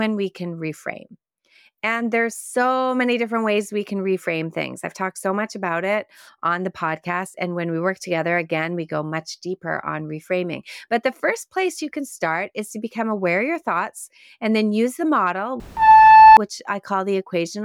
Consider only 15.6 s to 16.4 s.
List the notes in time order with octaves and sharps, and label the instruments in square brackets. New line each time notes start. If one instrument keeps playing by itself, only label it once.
[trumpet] A5